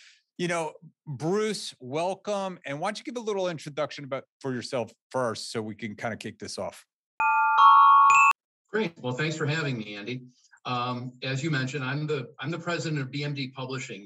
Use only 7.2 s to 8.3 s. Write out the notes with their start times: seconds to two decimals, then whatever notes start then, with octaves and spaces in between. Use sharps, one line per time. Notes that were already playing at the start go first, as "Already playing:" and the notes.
Already playing: A5 D6 F6 D#7
7.58 A#5 C#6 E6
8.10 D#7
8.15 E7